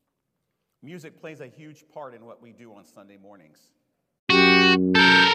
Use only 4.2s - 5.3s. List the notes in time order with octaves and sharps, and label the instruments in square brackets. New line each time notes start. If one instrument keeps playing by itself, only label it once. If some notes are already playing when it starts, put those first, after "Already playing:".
[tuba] F#2 [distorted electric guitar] F#4 [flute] G4
[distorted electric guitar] A4 A#4 [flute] G6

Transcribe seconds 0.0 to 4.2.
music plays a huge part in what we do on Sunday mornings.